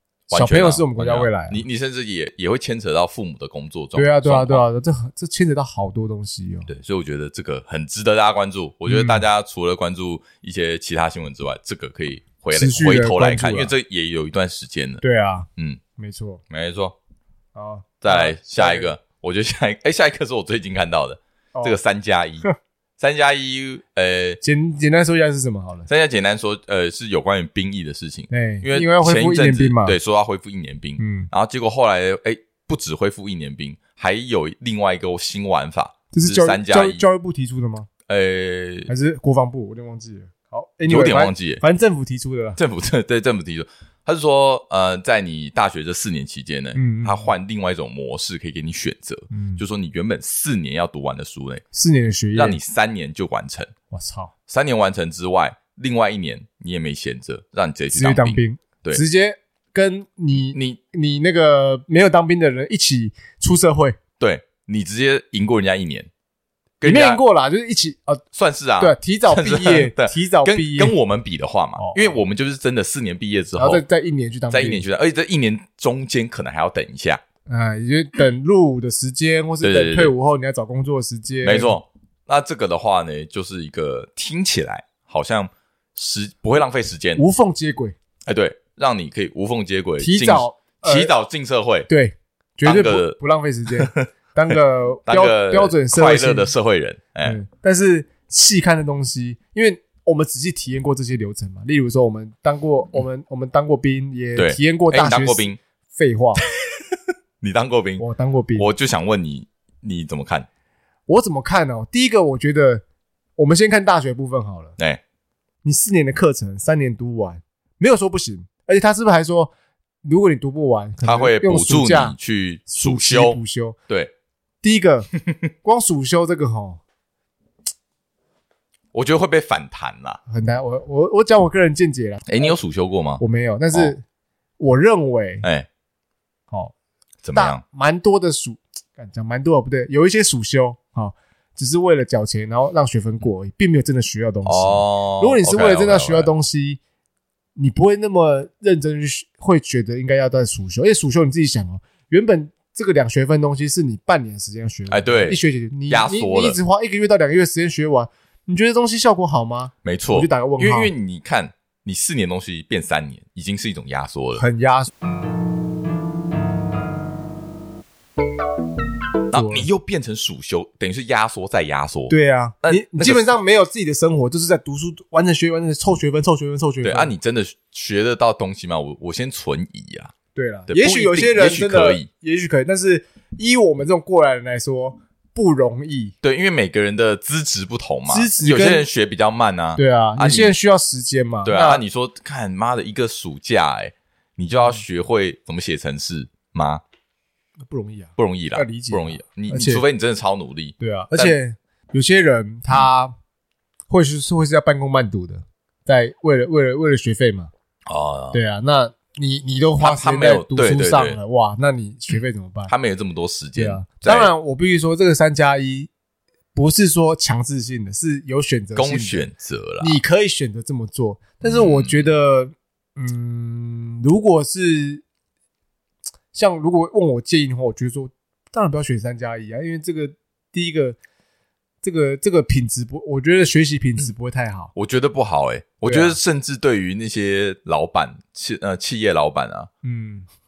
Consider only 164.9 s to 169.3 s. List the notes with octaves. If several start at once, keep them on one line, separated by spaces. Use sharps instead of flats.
G1 F3 C#6 D#6 D7
A#2 D#4 A4
E3 F3 D4
D2 G#2 A#3 D#4 E5
G1 F5 D#6
C#2 D4 A4 B4 C7 C#7
D5 E5 F#5 C#6
E3 B3
G#1 C3 A#3 E6 A#6
C6 E6 F#6 G6
G3 E4 A4 B4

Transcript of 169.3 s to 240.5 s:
然后你又变成暑修，等于是压缩再压缩。对啊，你你基本上没有自己的生活，就是在读书，完成学完成凑学分，凑学分，凑学分。对啊，你真的学得到东西吗？我我先存疑啊。对了，也许有些人真的可以，也许可以，但是依我们这种过来人来说。不容易，对，因为每个人的资质不同嘛，资质有些人学比较慢啊，对啊，有些人需要时间嘛，对啊，那你说，看妈的一个暑假，哎，你就要学会怎么写程式吗？不容易啊，不容易啦，理解，不容易，你你除非你真的超努力，对啊，而且有些人他会是是会是要半工半读的，在为了为了为了学费嘛，哦，对啊，那。你你都花时间在读书上了哇？那你学费怎么办？他没有这么多时间啊。当然，我必须说，这个三加一不是说强制性的，是有选择性的。供选择了，你可以选择这么做。但是我觉得，嗯，如果是像如果问我建议的话，我觉得说，当然不要选三加一啊，因为这个第一个。这个这个品质不，我觉得学习品质不会太好。我觉得不好诶，我觉得甚至对于那些老板企呃企业老板啊，嗯，